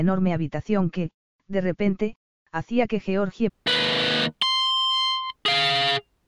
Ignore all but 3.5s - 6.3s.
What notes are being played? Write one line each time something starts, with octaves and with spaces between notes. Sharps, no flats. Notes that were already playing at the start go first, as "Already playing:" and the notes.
D#2 B4
C6
G#4 F5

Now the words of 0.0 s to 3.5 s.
enorme habitación que, de repente, hacía que Georgie